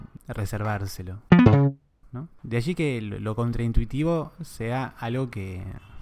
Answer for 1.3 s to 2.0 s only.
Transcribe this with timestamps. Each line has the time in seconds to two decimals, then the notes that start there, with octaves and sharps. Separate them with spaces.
1.32 F3
1.39 B3
1.46 G#2
1.52 C#3